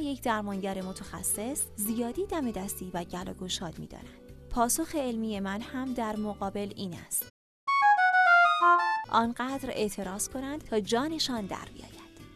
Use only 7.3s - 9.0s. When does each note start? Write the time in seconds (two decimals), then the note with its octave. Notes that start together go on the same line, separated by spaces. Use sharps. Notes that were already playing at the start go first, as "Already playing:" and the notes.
7.68 C#6
7.82 G#5
7.98 F#5
8.13 F#5
8.26 F5
8.45 D#6
8.61 F4
8.79 A5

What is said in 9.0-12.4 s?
آنقدر اعتراض کنند تا جانشان در بیاید.